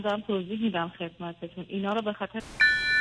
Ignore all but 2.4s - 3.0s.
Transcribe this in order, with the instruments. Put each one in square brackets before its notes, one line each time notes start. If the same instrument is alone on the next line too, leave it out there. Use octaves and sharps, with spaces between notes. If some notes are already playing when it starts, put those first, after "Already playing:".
[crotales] F#6 A6 D7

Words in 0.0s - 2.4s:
دارم توضیح میدم خدمتتون. اینا رو به خاطر